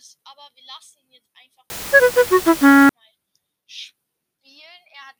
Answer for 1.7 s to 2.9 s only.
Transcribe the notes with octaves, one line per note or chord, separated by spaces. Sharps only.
C#5
B4
B4
F#4
E4
C#4